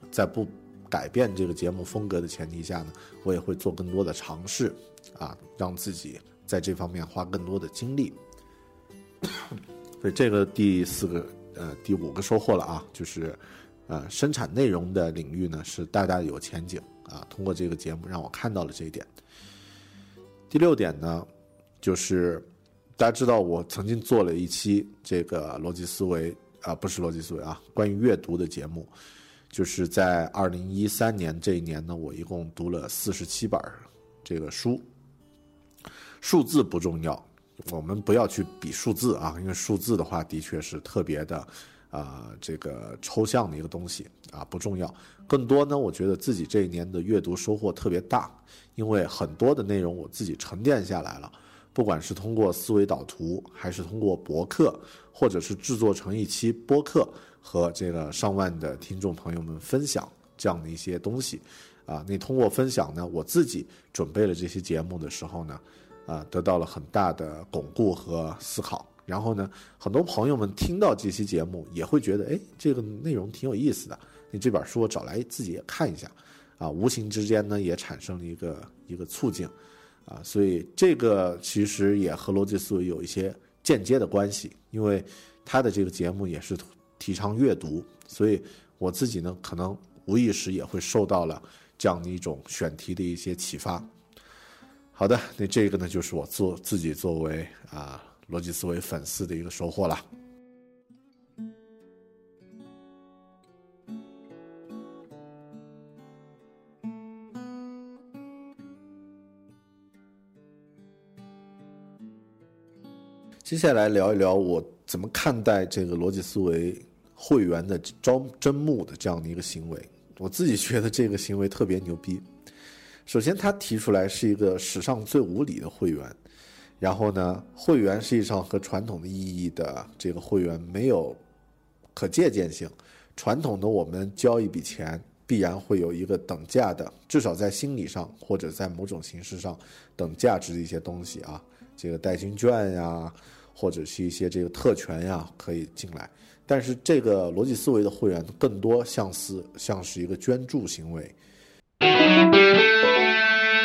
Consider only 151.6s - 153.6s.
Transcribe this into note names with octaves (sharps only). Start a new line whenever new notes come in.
D#3 F#4
E3 D#4
F#3
E4
G3 G4
G3
A3 A4
B4
F#4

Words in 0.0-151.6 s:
在不。改变这个节目风格的前提下呢，我也会做更多的尝试，啊，让自己在这方面花更多的精力。所以这个第四个呃第五个收获了啊，就是呃生产内容的领域呢是大大有前景啊。通过这个节目让我看到了这一点。第六点呢，就是大家知道我曾经做了一期这个逻辑思维啊，不是逻辑思维啊，关于阅读的节目。就是在二零一三年这一年呢，我一共读了四十七本这个书。数字不重要，我们不要去比数字啊，因为数字的话的确是特别的，啊，这个抽象的一个东西啊，不重要。更多呢，我觉得自己这一年的阅读收获特别大，因为很多的内容我自己沉淀下来了。不管是通过思维导图，还是通过博客，或者是制作成一期播客，和这个上万的听众朋友们分享这样的一些东西，啊，你通过分享呢，我自己准备了这些节目的时候呢，啊，得到了很大的巩固和思考。然后呢，很多朋友们听到这期节目也会觉得，哎，这个内容挺有意思的。你这本书我找来自己也看一下，啊，无形之间呢，也产生了一个一个促进。啊，所以这个其实也和逻辑思维有一些间接的关系，因为他的这个节目也是提倡阅读，所以我自己呢可能无意识也会受到了这样的一种选题的一些启发。好的，那这个呢就是我做自己作为啊逻辑思维粉丝的一个收获了。接下来聊一聊我怎么看待这个逻辑思维会员的招真募的这样的一个行为。我自己觉得这个行为特别牛逼。首先，他提出来是一个史上最无理的会员。然后呢，会员实际上和传统的意义的这个会员没有可借鉴性。传统的我们交一笔钱，必然会有一个等价的，至少在心理上或者在某种形式上等价值的一些东西啊，这个代金券呀。或者是一些这个特权呀，可以进来，但是这个逻辑思维的会员更多像是像是一个捐助行为。